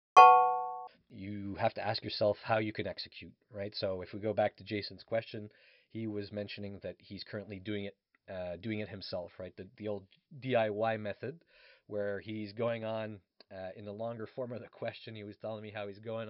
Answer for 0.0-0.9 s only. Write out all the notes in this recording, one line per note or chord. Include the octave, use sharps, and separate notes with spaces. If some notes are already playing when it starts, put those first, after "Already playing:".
B4 F#5 A5 C#6